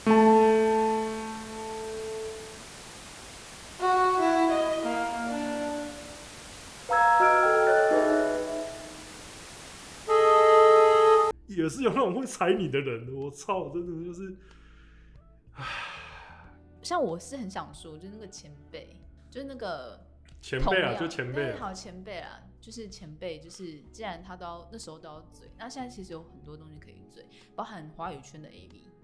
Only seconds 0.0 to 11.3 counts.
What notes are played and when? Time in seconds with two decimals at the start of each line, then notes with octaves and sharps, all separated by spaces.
0.06 A3 A5
3.80 F#4
4.19 E4
4.51 D#5
4.83 A#3
5.27 D4
6.89 B4 F5 A#5 E6 G#6
7.20 F#4 D#5 E6 F6 G#6 D7
7.43 A4 G5
7.67 C#5 D#5 F#6 A6
7.91 D#4 G#4 B4 E5
10.09 G#4 A4 D#5